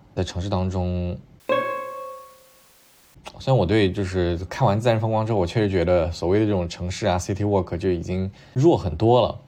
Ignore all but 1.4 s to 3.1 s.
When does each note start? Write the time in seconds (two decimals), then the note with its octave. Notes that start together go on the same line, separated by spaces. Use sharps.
1.49 C5 C#5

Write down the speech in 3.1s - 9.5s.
虽然我对就是看完自然风光之后，我确实觉得所谓的这种城市啊，city walk 就已经弱很多了。